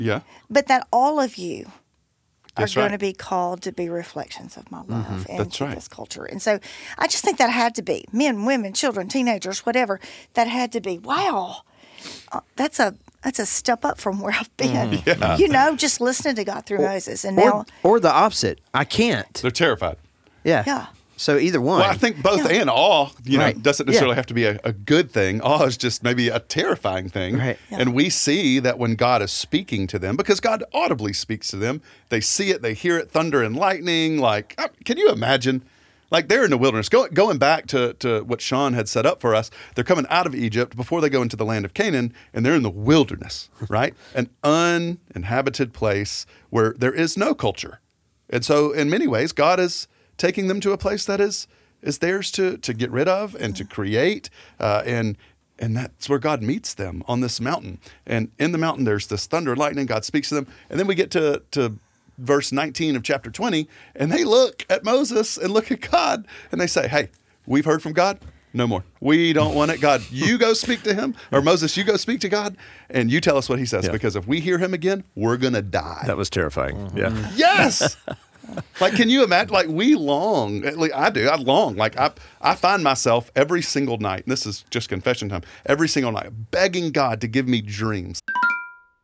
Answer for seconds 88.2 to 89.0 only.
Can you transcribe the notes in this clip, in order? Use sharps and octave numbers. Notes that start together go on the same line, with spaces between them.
G6
B5
F6
D7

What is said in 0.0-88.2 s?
Yeah. But that all of you are That's going to be called to be reflections of my love and That's right. this culture. And so I just think that had to be men, women, children, teenagers, whatever. That had to be wow. Uh, that's a that's a step up from where I've been. You know, just listening to God through Moses, and now or, or the opposite. I can't. They're terrified. Yeah. Yeah. So either one. Well, I think both Yeah. and awe, you know, Right. doesn't Yeah. necessarily have to be a, a good thing. Awe is just maybe a terrifying thing. Right. Yeah. And we see that when God is speaking to them, because God audibly speaks to them, they see it, they hear it, thunder and lightning. Like, uh, can you imagine? Like they're in the wilderness. Go, going back to, to what Sean had set up for us, they're coming out of Egypt before they go into the land of Canaan, and they're in the wilderness, right? An uninhabited place where there is no culture. And so, in many ways, God is taking them to a place that is is theirs to to get rid of and to create, uh, and and that's where God meets them on this mountain. And in the mountain, there's this thunder, and lightning. God speaks to them, and then we get to to verse 19 of chapter 20, and they look at Moses and look at God, and they say, "Hey, we've heard from God." No more. We don't want it. God, you go speak to him, or Moses, you go speak to God, and you tell us what he says. Yeah. Because if we hear him again, we're gonna die. that was terrifying Mm-hmm. yeah Yes. like, can you imagine? Like, we long. at least I do. I long. Like, I I find myself every single night. And this is just confession time. Every single night, begging God to give me dreams.